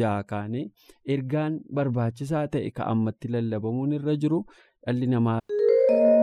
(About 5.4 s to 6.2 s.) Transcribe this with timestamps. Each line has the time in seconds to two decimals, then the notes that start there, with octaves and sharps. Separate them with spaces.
5.49 G#4
5.59 A#4
5.69 C5
5.79 C#5
5.89 A#3 D#5